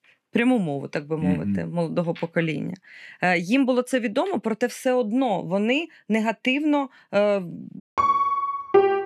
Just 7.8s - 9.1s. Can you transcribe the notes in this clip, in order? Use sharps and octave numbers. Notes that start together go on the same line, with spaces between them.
C#6
G4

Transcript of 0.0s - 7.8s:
Пряму мову, так би мовити, Мгм. молодого покоління. Е, Їм було це відомо, проте все одно вони негативно е,